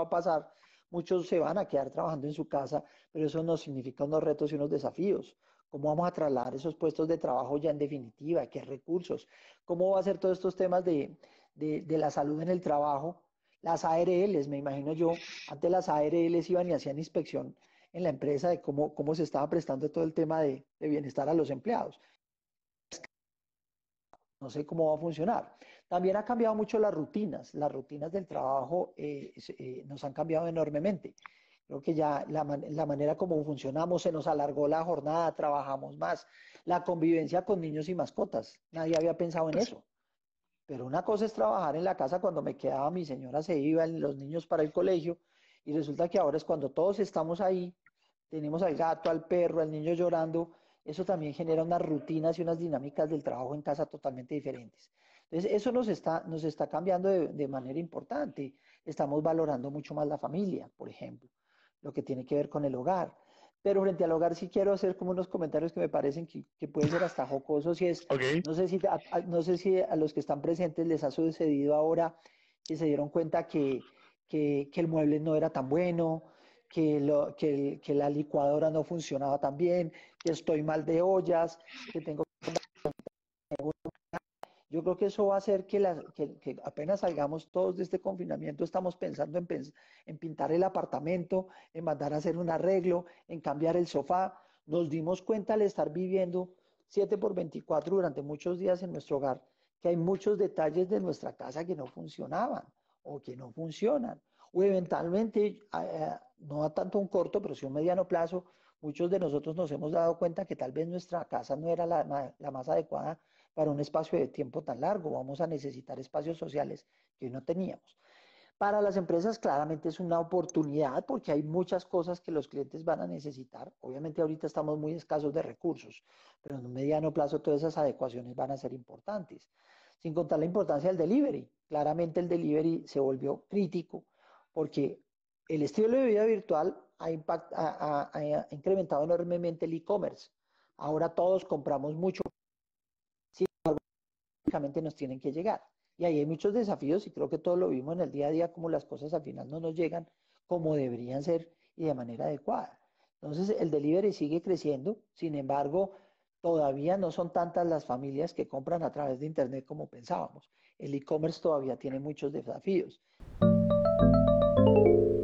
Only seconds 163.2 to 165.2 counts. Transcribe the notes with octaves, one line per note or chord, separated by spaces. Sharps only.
A2 F3 A3 D5
D5
E5
A1 A2 E3 G#3 B3 D5
E5
D5
D5
G#2 G#3 C4 C5
A4
G#4
F4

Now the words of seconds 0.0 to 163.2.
a pasar, muchos se van a quedar trabajando en su casa, pero eso nos significa unos retos y unos desafíos. ¿Cómo vamos a trasladar esos puestos de trabajo ya en definitiva? ¿Qué recursos? ¿Cómo va a ser todos estos temas de, de, de la salud en el trabajo? Las ARLs, me imagino yo, antes las ARLs iban y hacían inspección en la empresa de cómo, cómo se estaba prestando todo el tema de, bienestar a los empleados. No sé cómo va a funcionar. También ha cambiado mucho las rutinas. Las rutinas del trabajo eh, eh, nos han cambiado enormemente. Creo que ya la, la, manera como funcionamos se nos alargó la jornada, trabajamos más. La convivencia con niños y mascotas. Nadie había pensado en eso. Pero una cosa es trabajar en la casa cuando me quedaba, mi señora se iba, los niños para el colegio, y resulta que ahora es cuando todos estamos ahí, tenemos al gato, al perro, al niño llorando, eso también genera unas rutinas y unas dinámicas del trabajo en casa totalmente diferentes. Entonces, eso nos está, nos está cambiando de, de manera importante. Estamos valorando mucho más la familia, por ejemplo, lo que tiene que ver con el hogar. Pero frente al hogar sí quiero hacer como unos comentarios que me parecen que, pueden ser hasta jocosos y es, no, sé si a, no sé si a los que están presentes les ha sucedido ahora que se dieron cuenta que, que, el mueble no era tan bueno, que, lo, que, que la licuadora no funcionaba tan bien, que estoy mal de ollas, que tengo yo creo que eso va a hacer que, apenas salgamos todos de este confinamiento, estamos pensando en, pintar el apartamento, en mandar a hacer un arreglo, en cambiar el sofá. Nos dimos cuenta al estar viviendo 7 por 24 durante muchos días en nuestro hogar, que hay muchos detalles de nuestra casa que no funcionaban o que no funcionan. O eventualmente, no a tanto un corto, pero sí un mediano plazo, muchos de nosotros nos hemos dado cuenta que tal vez nuestra casa no era la más adecuada para un espacio de tiempo tan largo. Vamos a necesitar espacios sociales que hoy no teníamos. Para las empresas claramente es una oportunidad porque hay muchas cosas que los clientes van a necesitar. Obviamente ahorita estamos muy escasos de recursos, pero en un mediano plazo todas esas adecuaciones van a ser importantes. Sin contar la importancia del delivery. Claramente el delivery se volvió crítico porque el estilo de vida virtual ha, ha incrementado enormemente el e-commerce. Ahora todos compramos mucho nos tienen que llegar. Y ahí hay muchos desafíos y creo que todo lo vimos en el día a día, como las cosas al final no nos llegan como deberían ser y de manera adecuada. Entonces, el delivery sigue creciendo, sin embargo, todavía no son tantas las familias que compran a través de Internet como pensábamos. El e-commerce todavía tiene muchos desafíos.